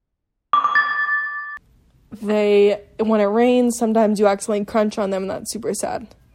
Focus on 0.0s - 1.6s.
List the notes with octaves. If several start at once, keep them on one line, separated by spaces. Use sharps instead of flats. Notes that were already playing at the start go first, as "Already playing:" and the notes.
D6
D6
A6